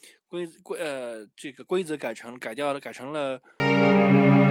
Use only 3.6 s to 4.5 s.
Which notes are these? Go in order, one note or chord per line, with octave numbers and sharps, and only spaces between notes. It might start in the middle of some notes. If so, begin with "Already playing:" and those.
Already playing: C#3 G3 A#4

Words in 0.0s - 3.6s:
规规呃这个规则改成改掉了，改成了